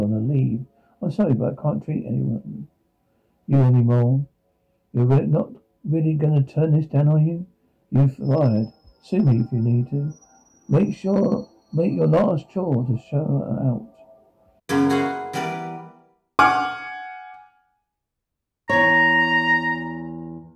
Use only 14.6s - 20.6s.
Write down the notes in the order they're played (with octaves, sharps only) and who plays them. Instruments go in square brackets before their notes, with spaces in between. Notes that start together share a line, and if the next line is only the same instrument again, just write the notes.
[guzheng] F#2 C#3 A#3 B3
E4 F#4 G#4 C5 F5 F#5
E3 G3 B3 A#4 B4 D5
[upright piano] F#5 G#5 D6 F6
[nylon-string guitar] E2 C#5 [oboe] A#5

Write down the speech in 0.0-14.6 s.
on and leave. I'm sorry, but I can't treat anyone you anymore. You're not really going to turn this down, are you? You've fired. Sue me if you need to. Make sure, make your last chore to show her out.